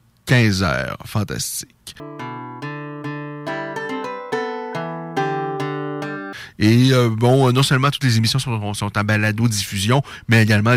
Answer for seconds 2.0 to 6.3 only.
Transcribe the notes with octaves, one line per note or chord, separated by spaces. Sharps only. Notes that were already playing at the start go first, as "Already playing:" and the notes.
Already playing: D3 E4
B2
D3
D3
G3 E4
A4
C4
B4
B3 A4
E3
D3 G4
D3
G3